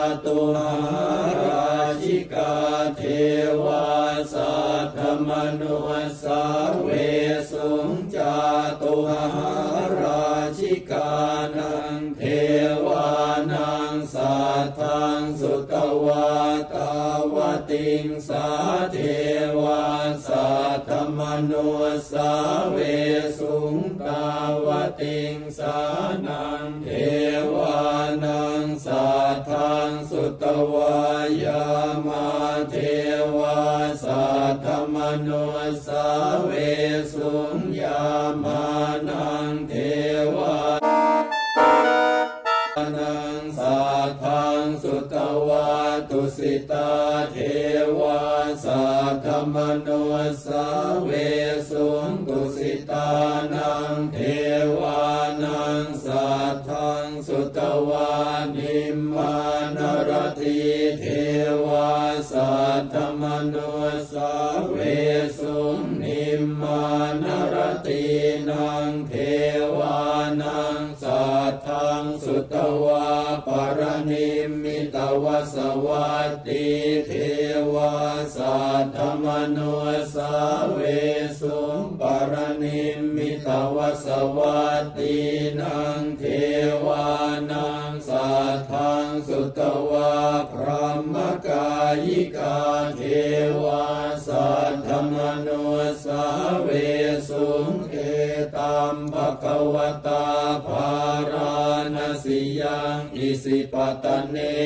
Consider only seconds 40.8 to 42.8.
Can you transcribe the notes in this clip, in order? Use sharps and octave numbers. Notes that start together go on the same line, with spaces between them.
A#3 D4 D#4
A5
B3 C4 D4 D#4 A4 A#4
B3 D#4 A#4 F#5
A#4 E5 A5 A#5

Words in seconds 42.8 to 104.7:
นังสัทธังสุตวาตุสิตาเทวาสัทธมโนสาเวสุญตุสิตานังเทวานังสัทธังสุตวานิมมานรติเทวาสัทธมโนสาเวสุนิมมานรตินังเทวานังสัทธังสุตวาปรณิมิตวสวตติเทวาสัทธมโนสาเวสุปรณิมิตวสวัตตินังเทวานังสัทธังสุตวาพระมกายิกาเทวาสัทธมโนสาเวสุงเอตัมภะควตาภาราณสิยังอิสิปตเน